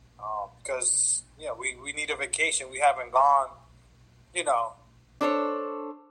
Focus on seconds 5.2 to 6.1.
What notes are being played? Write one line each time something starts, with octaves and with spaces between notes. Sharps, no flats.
D4 A4 C5 C#5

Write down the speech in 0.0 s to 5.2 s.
because yeah, we we need a vacation. We haven't gone, you know,